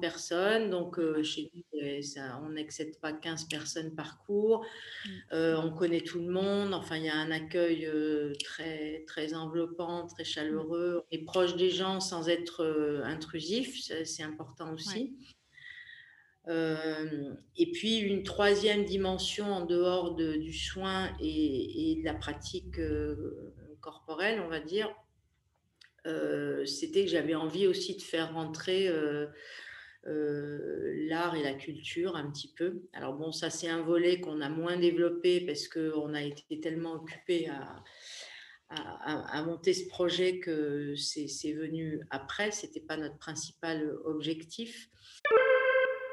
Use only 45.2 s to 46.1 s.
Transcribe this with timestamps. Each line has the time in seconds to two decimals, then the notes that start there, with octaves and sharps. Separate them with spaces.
45.25 D5
45.31 A4
45.37 C5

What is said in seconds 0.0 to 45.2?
personnes, donc Ouais. chez nous, ça on n'excède pas 15 personnes par cours. Mmh. Heu, on connaît tout le monde, enfin, il y a un accueil, heu, très très enveloppant, très Mmh. chaleureux. On est proche des gens sans être, intrusif, c'est important Ouais. Hem et puis une 3e dimension en dehors de du soin et de la pratique, heu, corporelle, on va dire heu, c'était que j'avais envie aussi de faire rentrer, l'art et la culture un petit peu. Alors bon, ça, c'est un volet qu'on a moins développé parce qu'on a été tellement occupés à à, monter ce projet que c'est venu après. Ce n'était pas notre principal objectif,